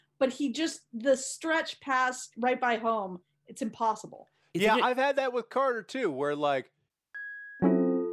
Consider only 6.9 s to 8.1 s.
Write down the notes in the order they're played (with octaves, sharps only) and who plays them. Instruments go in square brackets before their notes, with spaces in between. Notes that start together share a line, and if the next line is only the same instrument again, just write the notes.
[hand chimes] G#6
[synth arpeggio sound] F#3 C#4 E4 [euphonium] C4 [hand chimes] F4 A4